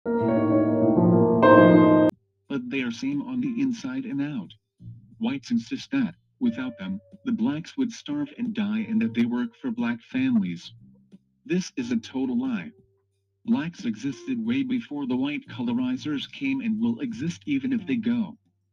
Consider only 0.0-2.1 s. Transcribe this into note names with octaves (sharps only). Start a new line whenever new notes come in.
A#3 A#4
A2
C#5
D#4
D#4 C#5
A#3
A2
F3
A#3
A2
D#4 C5
F3
D#4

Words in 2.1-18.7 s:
But they are same on the inside and out. Whites insist that, without them, the blacks would starve and die and that they work for black families. This is a total lie. Blacks existed way before the white colorizers came and will exist even if they go.